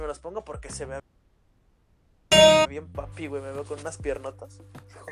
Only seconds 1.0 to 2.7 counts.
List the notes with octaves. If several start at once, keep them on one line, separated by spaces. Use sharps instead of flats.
D#4